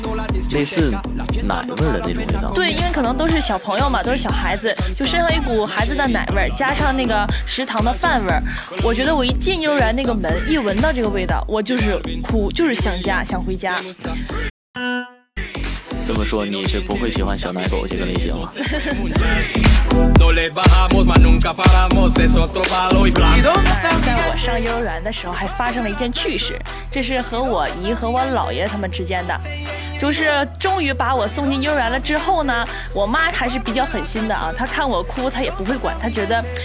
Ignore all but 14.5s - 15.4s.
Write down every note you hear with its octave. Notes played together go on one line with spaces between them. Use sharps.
B3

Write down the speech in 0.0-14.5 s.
类似奶味儿的那种味道。对，因为可能都是小朋友嘛，都是小孩子，就身上一股孩子的奶味儿，加上那个食堂的饭味儿。我觉得我一进幼儿园那个门，一闻到这个味道，我就是哭，就是想家，想回家。